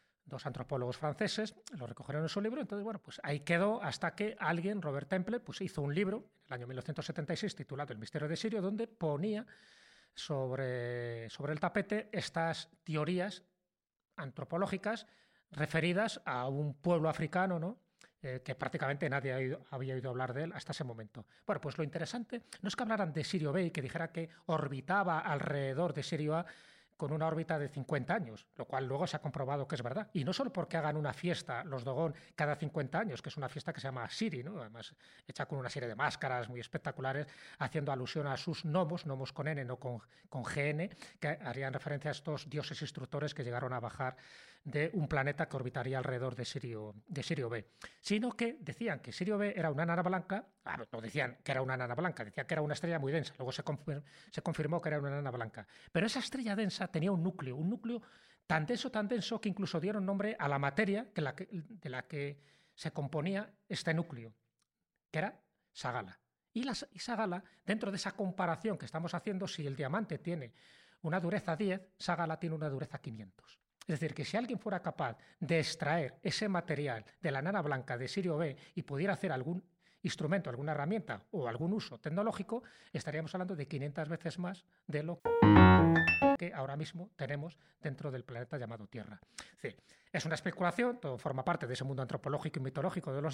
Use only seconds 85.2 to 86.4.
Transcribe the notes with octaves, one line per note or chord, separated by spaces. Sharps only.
A#4
G#2
F#2
E3
A6
E7
C#4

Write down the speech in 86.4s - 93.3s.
que ahora mismo tenemos dentro del planeta llamado Tierra. Decir, es una especulación, todo forma parte de ese mundo antropológico y mitológico de los